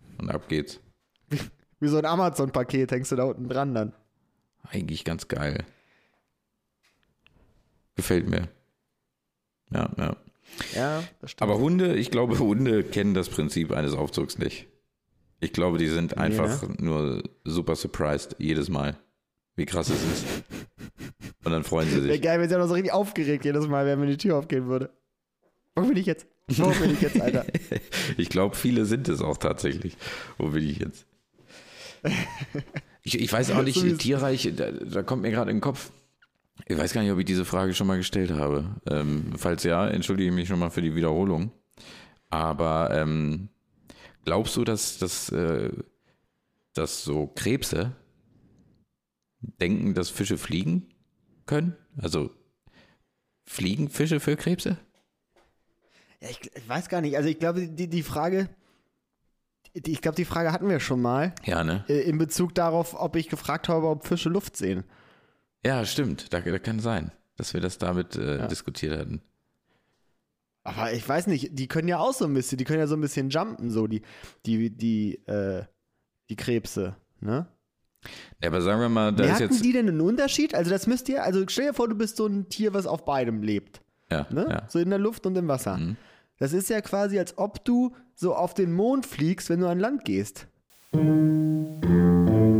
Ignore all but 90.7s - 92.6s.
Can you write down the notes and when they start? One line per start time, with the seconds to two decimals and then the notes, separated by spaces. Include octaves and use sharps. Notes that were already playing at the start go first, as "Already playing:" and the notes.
90.94 D#3
91.83 F2
92.27 A2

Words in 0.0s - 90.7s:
und ab geht's. Wie so ein Amazon-Paket hängst du da unten dran dann. Eigentlich ganz geil. Gefällt mir. Ja, ja. Ja, das stimmt. Aber Hunde, ich glaube, Hunde kennen das Prinzip eines Aufzugs nicht. Ich glaube, die sind einfach ne? nur super surprised jedes Mal, wie krass es ist. Und dann freuen sie Wäre sich. geil, wenn sie auch noch so richtig aufgeregt jedes Mal, wenn mir die Tür aufgehen würde. Wo bin ich jetzt? Wo bin ich jetzt, Alter? Ich glaube, viele sind es auch tatsächlich. Wo bin ich jetzt? Ich, ich weiß auch nicht, Tierreich, da, da kommt mir gerade in den Kopf. Ich weiß gar nicht, ob ich diese Frage schon mal gestellt habe. Ähm, falls ja, entschuldige ich mich schon mal für die Wiederholung. Aber ähm, glaubst du, dass, dass, äh, dass so Krebse denken, dass Fische fliegen können? Also fliegen Fische für Krebse? Ja, ich, ich weiß gar nicht. Also ich glaube, die, die Frage, die, ich glaube, die Frage hatten wir schon mal Ja, ne? äh, in Bezug darauf, ob ich gefragt habe, ob Fische Luft sehen. Ja, stimmt. Da, da kann sein, dass wir das damit äh, diskutiert hatten. Aber ich weiß nicht, die können ja auch so ein bisschen, die können ja so ein bisschen jumpen, so die, die, die, äh, die Krebse, ne? Ja, aber sagen wir mal, da ist Merken jetzt. die denn einen Unterschied? Also das müsst ihr, also stell dir vor, du bist so ein Tier, was auf beidem lebt. ja, Ne? ja. Mhm. So in der Luft und im Wasser. Das ist ja quasi, als ob du so auf den Mond fliegst, wenn du an Land gehst.